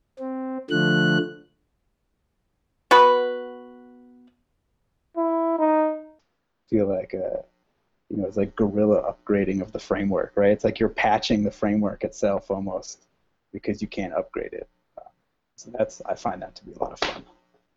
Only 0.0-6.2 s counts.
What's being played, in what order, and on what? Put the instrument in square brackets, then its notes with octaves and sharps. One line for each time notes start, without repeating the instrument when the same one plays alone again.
[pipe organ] C4
D3 F3 A3 F#6
[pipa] B3 F#4 B4
[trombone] E4
D#4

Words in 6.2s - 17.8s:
feel like a you know it's like guerrilla upgrading of the framework, right? It's like you're patching the framework itself almost because you can't upgrade it. Uh, so that's I find that to be a lot of fun.